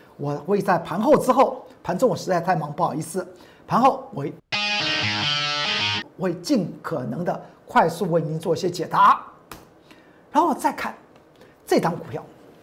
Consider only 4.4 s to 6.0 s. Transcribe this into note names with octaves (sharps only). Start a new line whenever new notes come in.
G#4 D#5
D3 D#4
G#2
D3
G#3 A3
G#3 D#4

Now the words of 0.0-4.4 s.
我会在盘后之后，盘中我实在太忙，不好意思。盘后我